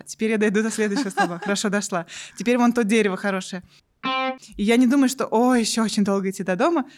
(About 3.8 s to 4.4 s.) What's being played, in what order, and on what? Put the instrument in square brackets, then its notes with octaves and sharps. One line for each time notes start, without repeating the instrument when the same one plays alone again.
[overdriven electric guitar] C4